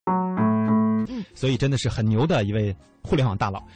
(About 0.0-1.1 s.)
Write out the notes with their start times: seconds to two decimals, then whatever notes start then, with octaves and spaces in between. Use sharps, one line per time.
0.07 F#3
0.37 A2
0.68 A2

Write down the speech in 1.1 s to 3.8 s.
嗯，所以真的是很牛的一位互联网大佬。